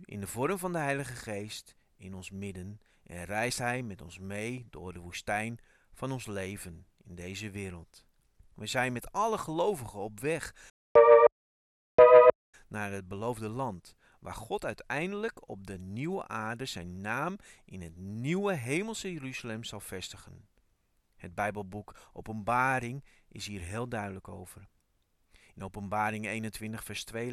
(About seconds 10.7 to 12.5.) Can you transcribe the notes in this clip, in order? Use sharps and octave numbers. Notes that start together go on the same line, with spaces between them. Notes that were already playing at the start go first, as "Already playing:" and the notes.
A#4 D5
B4 D#5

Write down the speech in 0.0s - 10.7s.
in de vorm van de Heilige Geest in ons midden en reist Hij met ons mee door de woestijn van ons leven in deze wereld. We zijn met alle gelovigen op weg